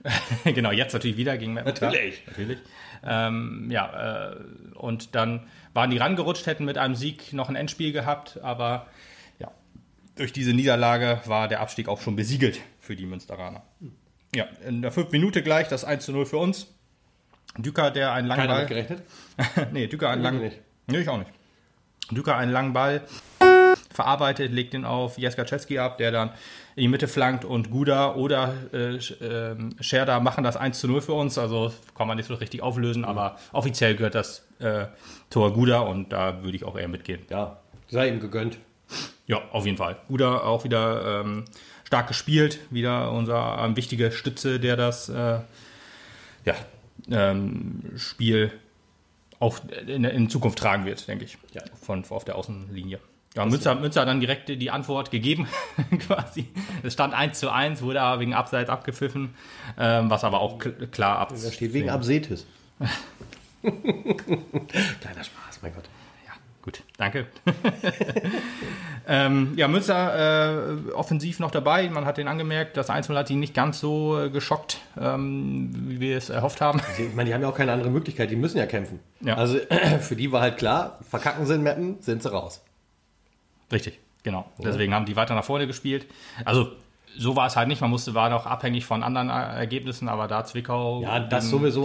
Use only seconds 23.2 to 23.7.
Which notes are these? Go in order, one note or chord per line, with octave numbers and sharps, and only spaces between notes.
F#4